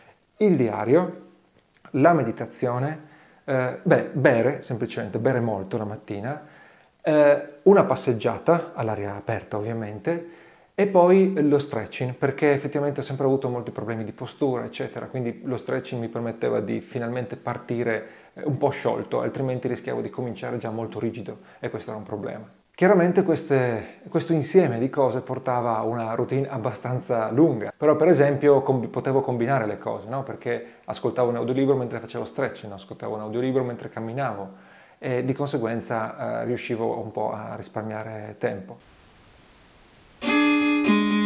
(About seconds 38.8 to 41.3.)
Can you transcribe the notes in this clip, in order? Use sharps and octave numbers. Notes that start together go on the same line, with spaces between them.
D4 G#4
G#3